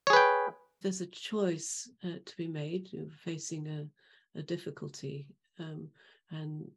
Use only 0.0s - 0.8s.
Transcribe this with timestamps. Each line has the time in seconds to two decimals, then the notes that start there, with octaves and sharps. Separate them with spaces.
0.07 C#5
0.10 G#4
0.13 B4
0.16 G5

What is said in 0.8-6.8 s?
there's a choice uh, to be made, you're facing a, a difficulty um, and